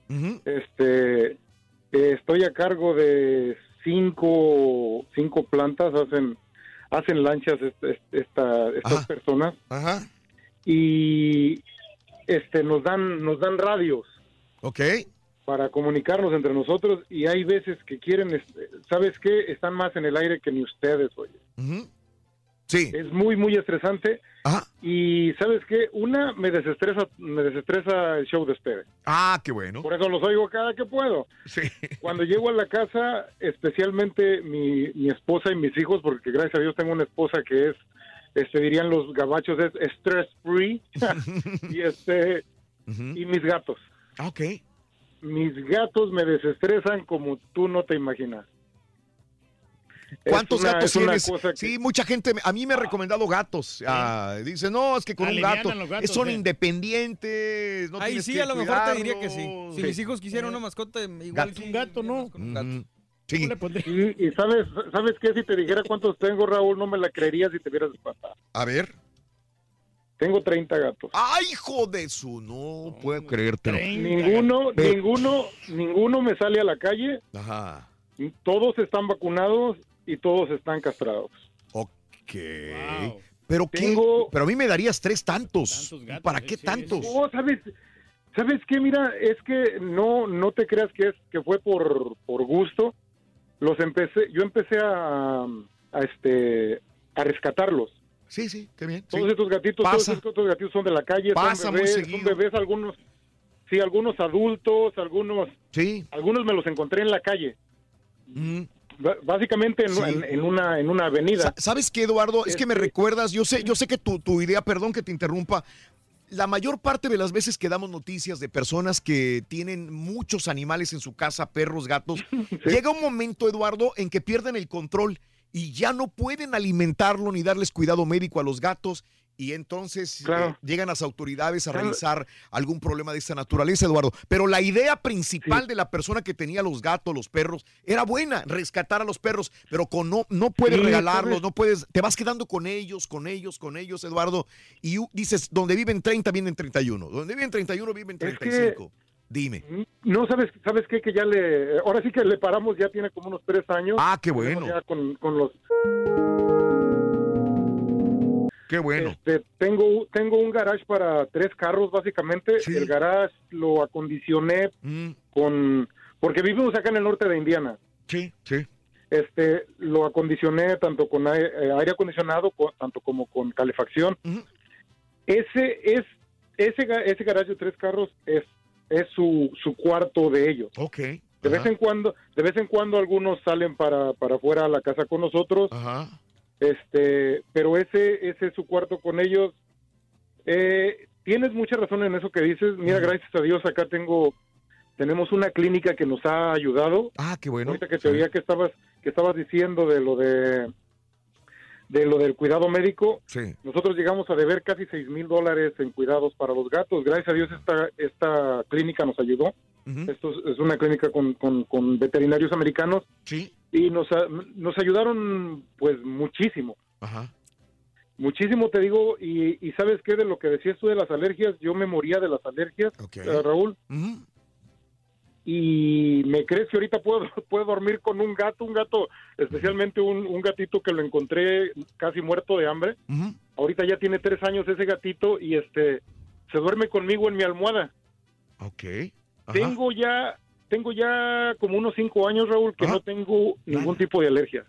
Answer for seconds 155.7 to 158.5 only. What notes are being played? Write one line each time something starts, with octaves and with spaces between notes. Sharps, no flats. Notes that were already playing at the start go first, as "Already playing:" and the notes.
Already playing: A#4
G#3
D#3 G#4
D#4
G#3
G#4
D#3 A#4
G#4
A#3 C#4
B3
B2 A#3
A#3
A#2 B3
B3
F#3 A#3 B3
B3
D#3 A#3
B3
G#3 C#4
B3
A#3
D#3 B3